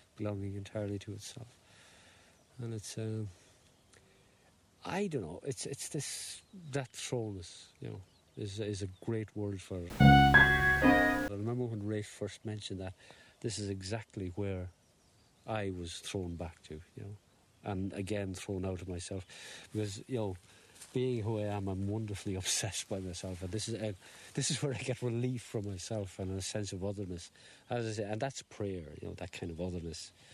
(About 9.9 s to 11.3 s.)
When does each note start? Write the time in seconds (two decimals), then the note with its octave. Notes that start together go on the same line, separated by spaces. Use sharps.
10.00 C#2 F#5
10.34 F#4 G6 G#6 B6 C7
10.82 C4 D4 C5 D#5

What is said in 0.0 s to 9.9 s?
belonging entirely to itself. And it's, um, I don't know, it's it's this, that throwness, you know, is, is a great word for it.